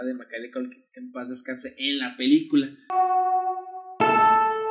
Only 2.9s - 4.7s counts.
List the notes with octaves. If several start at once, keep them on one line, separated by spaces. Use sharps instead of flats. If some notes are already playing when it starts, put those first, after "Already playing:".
Already playing: F#4
A4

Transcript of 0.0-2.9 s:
de Macaulay Culkin. En paz descanse en la película,